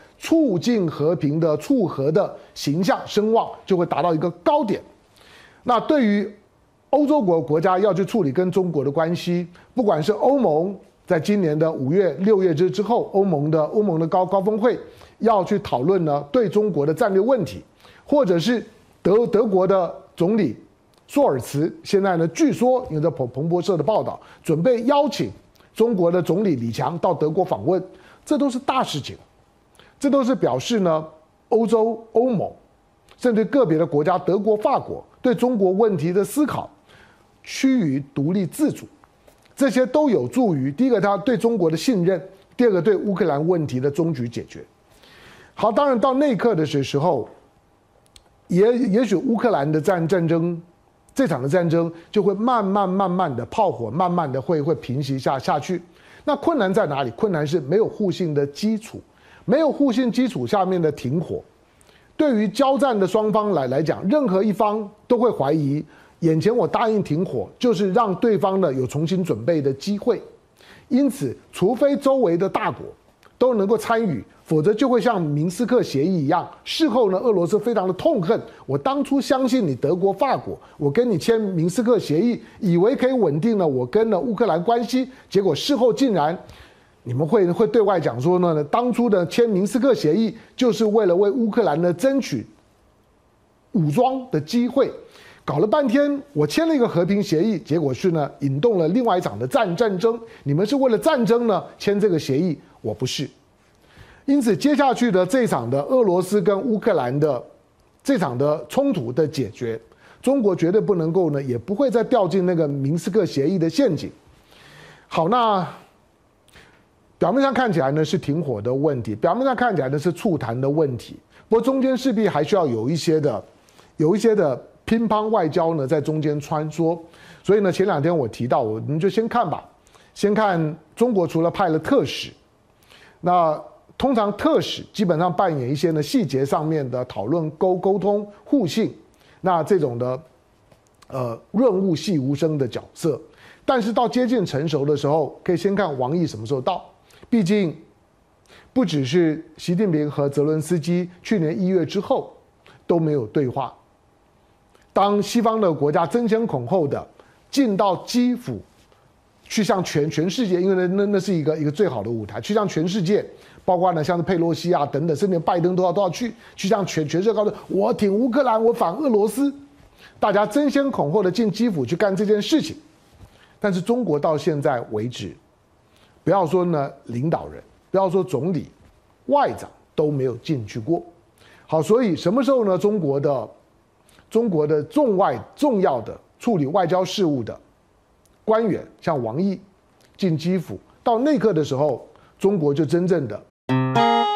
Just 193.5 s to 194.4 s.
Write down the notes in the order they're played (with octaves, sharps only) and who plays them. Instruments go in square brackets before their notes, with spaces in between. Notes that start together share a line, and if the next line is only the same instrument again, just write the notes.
[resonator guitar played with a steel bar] C3
[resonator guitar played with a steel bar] A#3 [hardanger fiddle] G#4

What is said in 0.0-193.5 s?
促进和平的促和的形象声望就会达到一个高点。那对于欧洲国国家要去处理跟中国的关系，不管是欧盟在今年的五月六月之之后，欧盟的欧盟的高高峰会要去讨论呢对中国的战略问题，或者是德德国的总理舒尔茨现在呢据说有着彭彭博社的报道，准备邀请。中国的总理李强到德国访问，这都是大事情，这都是表示呢，欧洲、欧盟，甚至个别的国家，德国、法国对中国问题的思考趋于独立自主，这些都有助于第一个他对中国的信任，第二个对乌克兰问题的终局解决。好，当然到那一刻的时时候，也也许乌克兰的战战争。这场的战争就会慢慢慢慢的炮火慢慢的会会平息下下去。那困难在哪里？困难是没有互信的基础，没有互信基础下面的停火，对于交战的双方来来讲，任何一方都会怀疑，眼前我答应停火，就是让对方呢有重新准备的机会。因此，除非周围的大国都能够参与。否则就会像明斯克协议一样，事后呢，俄罗斯非常的痛恨。我当初相信你德国、法国，我跟你签明斯克协议，以为可以稳定了我跟了乌克兰关系，结果事后竟然，你们会会对外讲说呢，当初的签明斯克协议就是为了为乌克兰呢争取武装的机会，搞了半天，我签了一个和平协议，结果是呢引动了另外一场的战战争。你们是为了战争呢签这个协议，我不是。因此，接下去的这场的俄罗斯跟乌克兰的这场的冲突的解决，中国绝对不能够呢，也不会再掉进那个明斯克协议的陷阱。好，那表面上看起来呢是停火的问题，表面上看起来呢是促谈的问题，不过中间势必还需要有一些的，有一些的乒乓外交呢在中间穿梭。所以呢，前两天我提到，我们就先看吧，先看中国除了派了特使，那。通常特使基本上扮演一些呢细节上面的讨论、沟沟通、互信，那这种的呃润物细无声的角色。但是到接近成熟的时候，可以先看王毅什么时候到。毕竟不只是习近平和泽伦斯基去年一月之后都没有对话。当西方的国家争先恐后的进到基辅，去向全全世界，因为那那那是一个一个最好的舞台，去向全世界。包括呢，像是佩洛西啊等等，甚至拜登都要都要去，去向全全世界告诉我挺乌克兰，我反俄罗斯，大家争先恐后的进基辅去干这件事情。但是中国到现在为止，不要说呢领导人，不要说总理、外长都没有进去过。好，所以什么时候呢？中国的中国的重外重要的处理外交事务的官员，像王毅进基辅，到那刻的时候，中国就真正的。